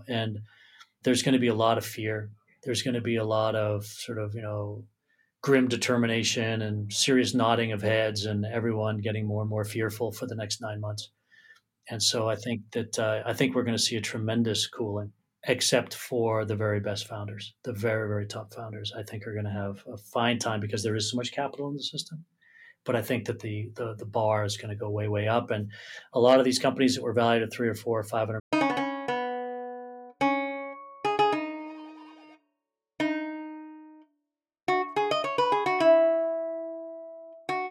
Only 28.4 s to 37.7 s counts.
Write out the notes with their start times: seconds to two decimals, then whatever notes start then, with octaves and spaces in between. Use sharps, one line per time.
28.53 D#4
28.61 C#4
28.70 B3
28.77 C#4
29.08 B3
30.21 C#4
31.04 G#4
31.19 G#4
31.32 D#4
33.00 D#4
34.68 F#4
34.96 G#4
35.11 D#5
35.24 C#5
35.38 B4
35.52 G#4
35.66 F#4
35.80 E4
37.49 F#4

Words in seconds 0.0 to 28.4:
And there's going to be a lot of fear. There's going to be a lot of sort of, you know, grim determination and serious nodding of heads and everyone getting more and more fearful for the next nine months. And so I think that uh, I think we're going to see a tremendous cooling except for the very best founders, the very, very top founders, I think are going to have a fine time because there is so much capital in the system. But I think that the, the, the bar is going to go way, way up. And a lot of these companies that were valued at three or four or five hundred